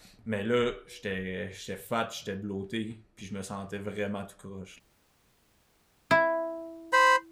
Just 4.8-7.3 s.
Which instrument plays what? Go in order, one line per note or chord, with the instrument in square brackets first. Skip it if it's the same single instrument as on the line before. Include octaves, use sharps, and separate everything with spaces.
[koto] E4
[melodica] C5 B5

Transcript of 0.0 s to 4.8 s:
Mais là, j'étais fat, j'étais bloaté, puis je me sentais vraiment tout croche.